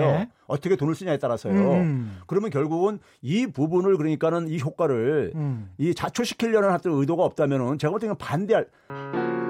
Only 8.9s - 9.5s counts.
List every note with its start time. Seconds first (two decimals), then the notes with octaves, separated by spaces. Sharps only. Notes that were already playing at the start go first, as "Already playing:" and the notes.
Already playing: C#3
9.13 F3 A#3 C#4 F#4